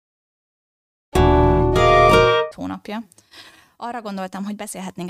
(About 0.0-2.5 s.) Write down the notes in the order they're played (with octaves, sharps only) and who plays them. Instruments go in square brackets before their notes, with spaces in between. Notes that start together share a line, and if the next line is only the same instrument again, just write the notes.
[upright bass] D1 D2 [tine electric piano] A#2 F#4 [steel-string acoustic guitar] E3 [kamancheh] D4
[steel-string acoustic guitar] G#4 A#4 F5 [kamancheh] D#5 D6
[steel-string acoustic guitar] A#4 C5 A#5